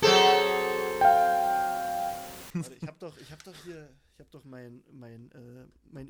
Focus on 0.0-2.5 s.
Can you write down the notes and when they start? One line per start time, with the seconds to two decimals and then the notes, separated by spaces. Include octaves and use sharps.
0.02 F#3 C4 G#4 A4
1.01 F5 G5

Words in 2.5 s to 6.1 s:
Warte, ich habe doch, ich habe doch hier, ich habe doch mein, mein, äh, mein